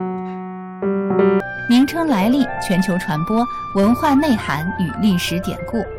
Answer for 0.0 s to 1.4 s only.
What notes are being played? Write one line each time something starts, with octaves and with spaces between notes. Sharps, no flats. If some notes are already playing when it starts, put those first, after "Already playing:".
Already playing: F#3
G3
F#3
G3